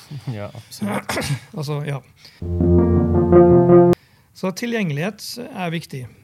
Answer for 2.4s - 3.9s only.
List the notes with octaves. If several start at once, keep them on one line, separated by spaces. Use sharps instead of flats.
F2
F2
A#3
D3
F3
F3
C3
F3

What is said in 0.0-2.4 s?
Ja, absolutt. altså, ja.